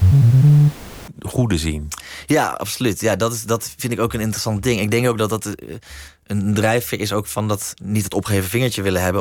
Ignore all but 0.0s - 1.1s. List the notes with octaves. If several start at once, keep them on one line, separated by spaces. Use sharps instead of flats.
F#2
C#3
A#2
C3
D3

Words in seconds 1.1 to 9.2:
goede zien. Ja, absoluut. Ja, dat, is, dat vind ik ook een interessant ding. Ik denk ook dat dat eh, een drijfveer is ook van dat niet het opgeheven vingertje willen hebben.